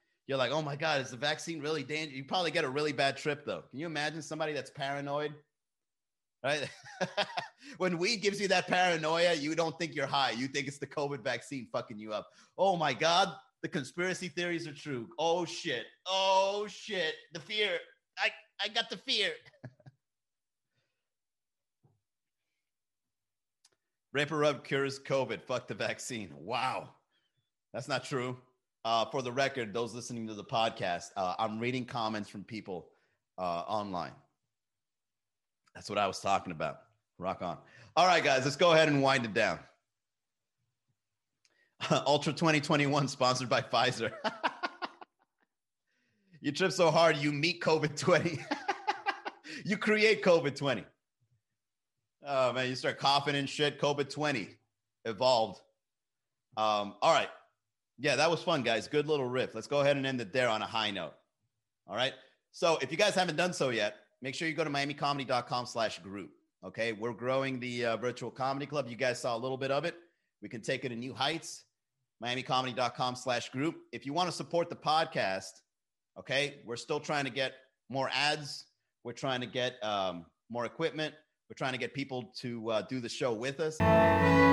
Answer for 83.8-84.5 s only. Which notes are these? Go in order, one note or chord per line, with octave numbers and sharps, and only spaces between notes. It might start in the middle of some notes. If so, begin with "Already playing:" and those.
Already playing: F#2 E3 A3
C#4 B4